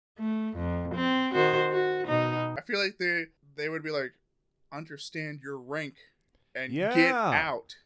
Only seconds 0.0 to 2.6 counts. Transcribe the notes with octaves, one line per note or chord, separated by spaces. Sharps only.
A3
F2
C4
D#3 F#4 C5
F#4
B2 D#4